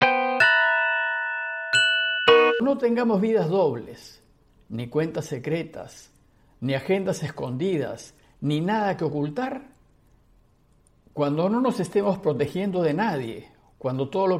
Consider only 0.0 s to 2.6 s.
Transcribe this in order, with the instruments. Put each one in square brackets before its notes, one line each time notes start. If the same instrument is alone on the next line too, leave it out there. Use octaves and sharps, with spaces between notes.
[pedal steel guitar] B3 C5 G5
[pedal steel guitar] E5 A#5 B5 [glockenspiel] F#6 A6
[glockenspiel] F#6 E7 F#7
[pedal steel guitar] B3 D#4 C#6 [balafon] A#4